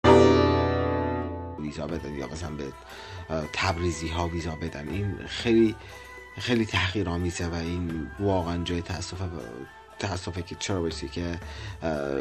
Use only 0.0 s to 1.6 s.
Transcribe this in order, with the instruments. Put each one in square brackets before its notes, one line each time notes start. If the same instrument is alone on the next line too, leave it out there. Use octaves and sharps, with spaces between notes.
[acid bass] F2 [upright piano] B2 [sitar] A3 D4 D5 [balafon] E4 G4 A#5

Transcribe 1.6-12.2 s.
ویزا بدن یا مثلا به تبریزی ها ویزا بدن. این خیلی خیلی تحقیر آمیزه و این واقعا جای تاسف تاسفه که چرا باشه که